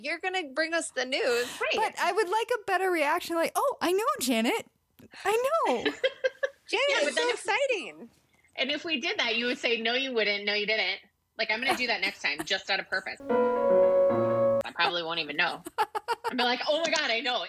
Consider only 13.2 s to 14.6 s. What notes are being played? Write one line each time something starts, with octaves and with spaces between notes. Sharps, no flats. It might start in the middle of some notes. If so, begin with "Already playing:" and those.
Already playing: C#4
A#3 B4
C#5
F#3
C#5
A#2 C#5
C#5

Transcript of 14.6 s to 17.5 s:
I probably won't even know. I'd be like, Oh my God, I know.